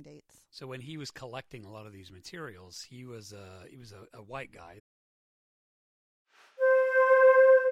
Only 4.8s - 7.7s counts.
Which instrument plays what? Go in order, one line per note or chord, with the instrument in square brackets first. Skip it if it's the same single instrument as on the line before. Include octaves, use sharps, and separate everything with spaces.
[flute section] C5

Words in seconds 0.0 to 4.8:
dates. So when he was collecting a lot of these materials, he was a he was a, a white guy